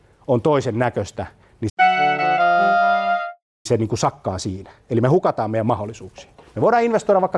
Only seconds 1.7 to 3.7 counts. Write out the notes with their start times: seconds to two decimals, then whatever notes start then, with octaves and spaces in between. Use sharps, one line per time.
1.78 F#3 E5 F#5
1.98 D3
2.18 F3 E5 F#5
2.38 F3 D#5 F5
2.58 G3
2.77 G3